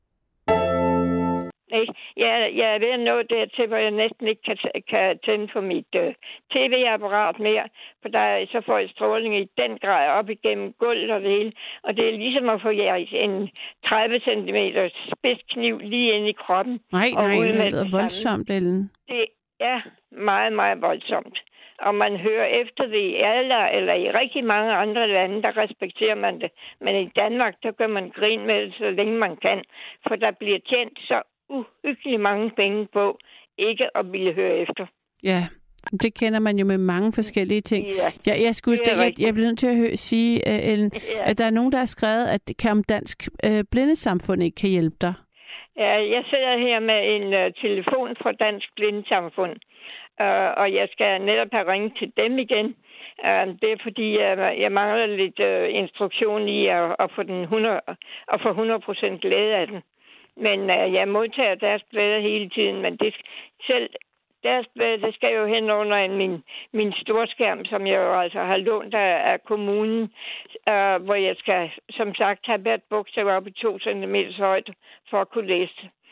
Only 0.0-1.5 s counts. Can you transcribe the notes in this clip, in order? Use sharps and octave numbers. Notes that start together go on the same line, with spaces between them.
F2 A4 E5